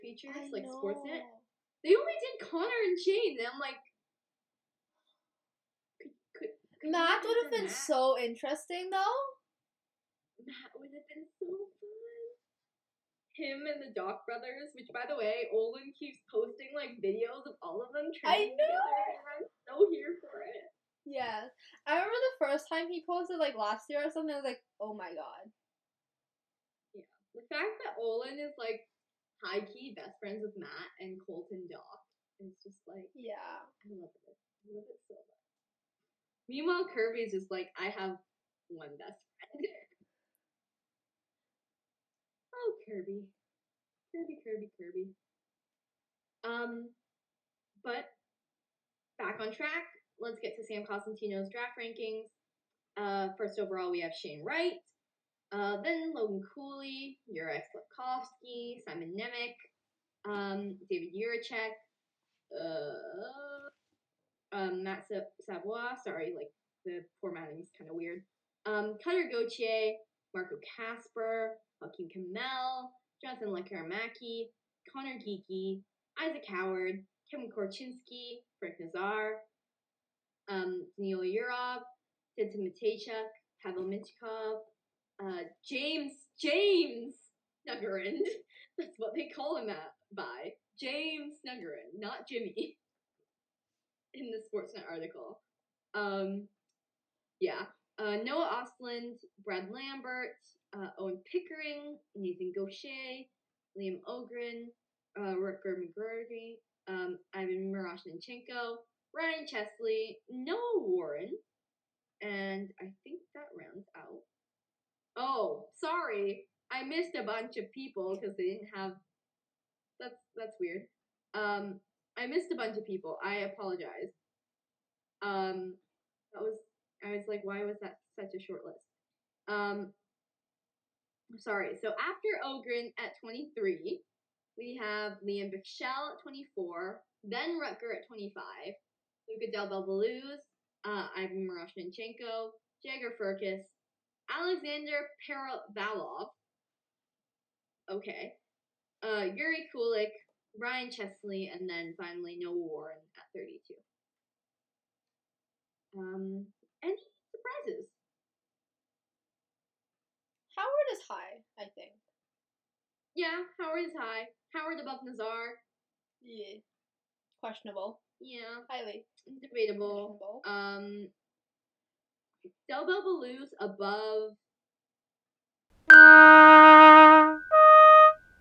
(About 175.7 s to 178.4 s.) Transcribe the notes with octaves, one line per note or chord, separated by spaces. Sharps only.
D#4 F#6 G6
D#5